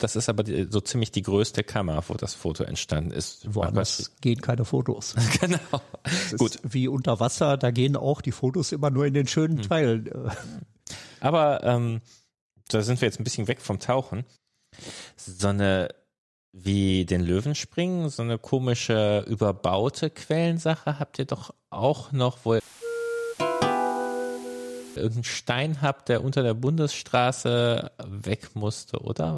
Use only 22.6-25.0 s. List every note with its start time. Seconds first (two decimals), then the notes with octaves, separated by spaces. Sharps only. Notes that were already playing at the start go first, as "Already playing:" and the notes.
22.82 A#4
23.40 E4 F4 B4
23.62 B3 G4 G#4
24.44 B4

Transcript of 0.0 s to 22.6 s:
Das ist aber die, so ziemlich die größte Kammer, wo das Foto entstanden ist. Woanders gehen keine Fotos. genau. Gut. Wie unter Wasser, da gehen auch die Fotos immer nur in den schönen hm. Teilen. Aber ähm, da sind wir jetzt ein bisschen weg vom Tauchen. So eine wie den Löwenspringen, so eine komische überbaute Quellensache habt ihr doch auch noch, wo ihr